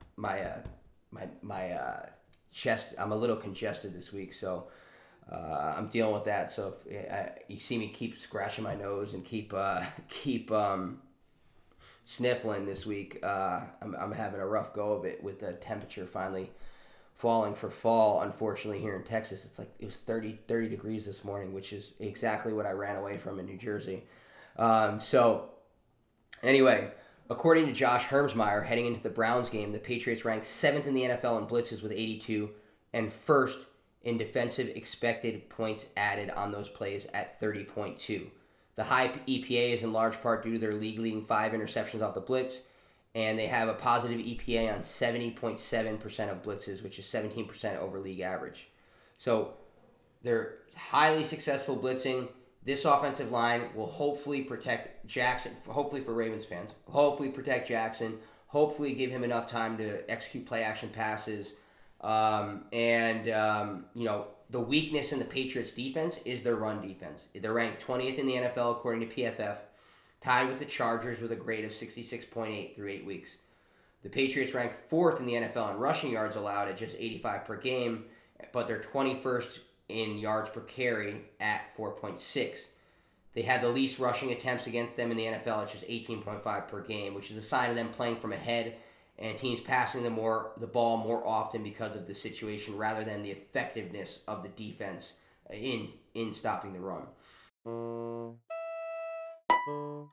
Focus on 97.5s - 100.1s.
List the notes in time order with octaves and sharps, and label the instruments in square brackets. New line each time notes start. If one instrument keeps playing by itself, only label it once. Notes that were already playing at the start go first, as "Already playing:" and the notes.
[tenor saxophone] A#2
E5
[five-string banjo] B5
[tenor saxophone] D3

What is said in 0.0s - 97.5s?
my uh, my my uh, chest. I'm a little congested this week, so uh, I'm dealing with that. So if uh, you see me keep scratching my nose and keep uh, keep um, sniffling this week, uh, I'm, I'm having a rough go of it with the temperature finally falling for fall. Unfortunately, here in Texas, it's like it was 30 30 degrees this morning, which is exactly what I ran away from in New Jersey. Um, so anyway. According to Josh Hermsmeyer, heading into the Browns game, the Patriots ranked seventh in the NFL in blitzes with 82 and first in defensive expected points added on those plays at 30.2. The high EPA is in large part due to their league leading five interceptions off the blitz, and they have a positive EPA on 70.7% of blitzes, which is 17% over league average. So they're highly successful blitzing this offensive line will hopefully protect Jackson, hopefully for Ravens fans, hopefully protect Jackson, hopefully give him enough time to execute play action passes. Um, and, um, you know, the weakness in the Patriots defense is their run defense. They're ranked 20th in the NFL according to PFF, tied with the Chargers with a grade of 66.8 through eight weeks. The Patriots rank fourth in the NFL in rushing yards allowed at just 85 per game, but they're 21st in yards per carry at 4.6. They had the least rushing attempts against them in the NFL at just 18.5 per game, which is a sign of them playing from ahead and teams passing the more the ball more often because of the situation rather than the effectiveness of the defense in in stopping the run.